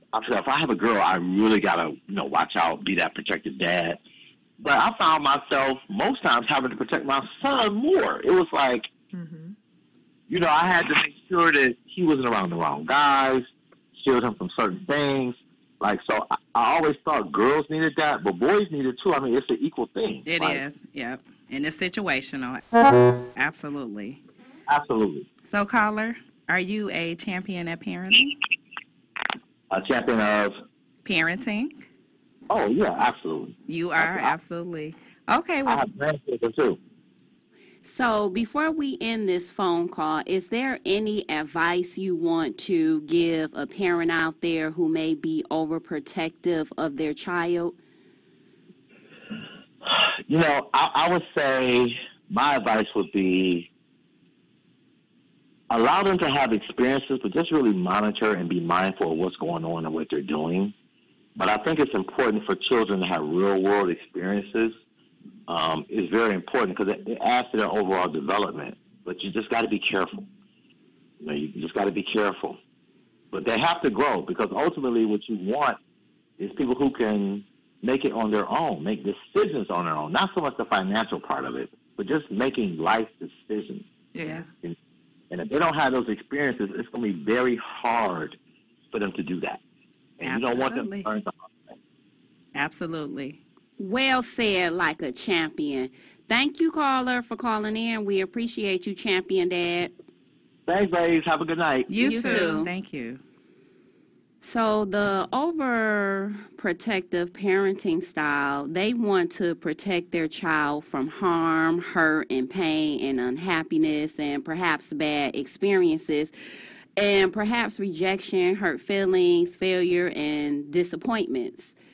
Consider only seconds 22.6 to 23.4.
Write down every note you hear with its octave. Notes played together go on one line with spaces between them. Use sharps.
A#3
C#4
B2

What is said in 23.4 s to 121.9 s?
Absolutely. Absolutely. So, caller, are you a champion at parenting? A champion of, Parenting? oh, yeah, absolutely. You are I- absolutely. Okay. I have grandchildren too. So, before we end this phone call, is there any advice you want to give a parent out there who may be overprotective of their child? You know, I, I would say my advice would be allow them to have experiences, but just really monitor and be mindful of what's going on and what they're doing. But I think it's important for children to have real world experiences. Um, it's very important because it, it adds to their overall development. But you just got to be careful. You know, you just got to be careful. But they have to grow because ultimately, what you want is people who can make it on their own, make decisions on their own. Not so much the financial part of it, but just making life decisions. Yes. And if they don't have those experiences, it's going to be very hard for them to do that. And you don't want them to Absolutely. learn the hard way. absolutely. Well said, like a champion. Thank you, caller, for calling in. We appreciate you, champion dad. Thanks, ladies. Have a good night. You, You too. too. Thank you. So the overprotective parenting style, they want to protect their child from harm, hurt, and pain and unhappiness and perhaps bad experiences and perhaps rejection, hurt feelings, failure, and disappointments.